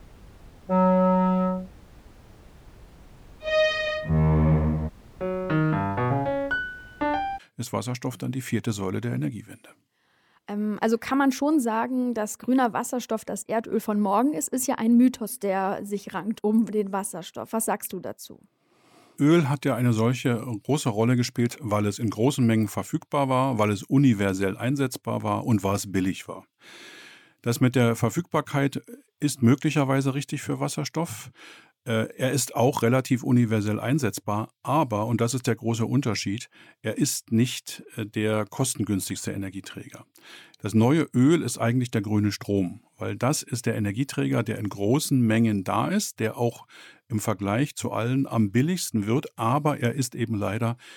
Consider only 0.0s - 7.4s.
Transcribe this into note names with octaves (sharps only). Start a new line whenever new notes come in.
F#3
D#5
D#2
F#3
D#3
G2
B2
C#3
C#4
F#6
D4
G5